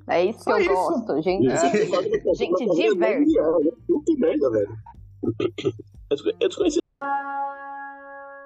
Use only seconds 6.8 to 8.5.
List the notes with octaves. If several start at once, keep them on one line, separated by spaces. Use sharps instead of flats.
C#4 G#5